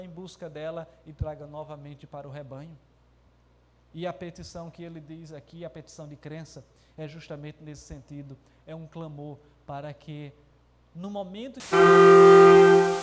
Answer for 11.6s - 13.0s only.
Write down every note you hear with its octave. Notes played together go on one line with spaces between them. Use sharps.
F3 G4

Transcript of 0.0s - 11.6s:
em busca dela e traga novamente para o rebanho. E a petição que ele diz aqui, a petição de crença, é justamente nesse sentido, é um clamor para que no momento